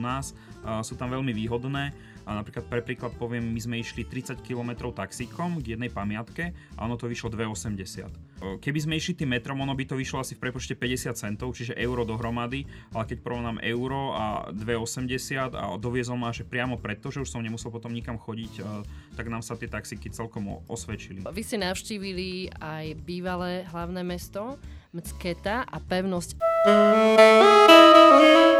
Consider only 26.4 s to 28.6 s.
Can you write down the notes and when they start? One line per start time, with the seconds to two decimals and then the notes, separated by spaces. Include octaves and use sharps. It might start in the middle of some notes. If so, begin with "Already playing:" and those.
Already playing: E5
26.66 G#3
26.93 A3
27.18 A3 E5
27.43 G#4
27.68 E4 D#5
27.94 E4
28.11 C#4
28.19 D#4 C#5
28.36 E4